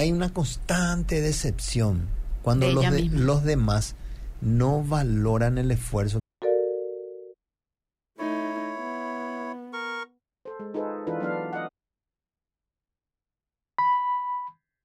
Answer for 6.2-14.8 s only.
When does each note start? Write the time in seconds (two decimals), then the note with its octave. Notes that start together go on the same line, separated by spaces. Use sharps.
6.42 F#4 A4 A#4 D5 F5
8.19 A3 D#4 E4 C#5
8.78 B3
9.73 A#4 C#6
10.45 A4 C5
10.60 G#3
10.74 D#4 F4 G#4 A4 B4 C5
11.07 E3 D4 F4 A4 B4
11.20 F#3 B3 D4 F5
11.53 D#5 F#5
13.78 B5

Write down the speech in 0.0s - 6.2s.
hay una constante decepción cuando los, los demás no valoran el esfuerzo